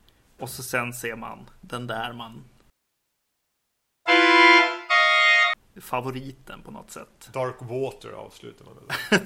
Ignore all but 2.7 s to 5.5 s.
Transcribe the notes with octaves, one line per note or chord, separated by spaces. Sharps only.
E4 F4 B4 F5 A5 C6
D#5 F5 C#6 D#6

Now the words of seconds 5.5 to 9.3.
favoriten på något sätt. Dark Water avslutar man med.